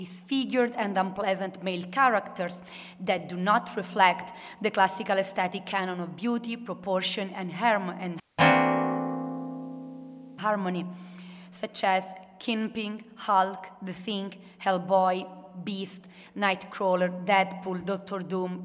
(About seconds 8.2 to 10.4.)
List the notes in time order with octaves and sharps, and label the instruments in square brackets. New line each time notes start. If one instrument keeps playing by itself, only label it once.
[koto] E3 A3 A#3 C4 D4 F#4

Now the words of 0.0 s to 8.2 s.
disfigured, and unpleasant male characters that do not reflect the classical aesthetic canon of beauty, proportion, and, and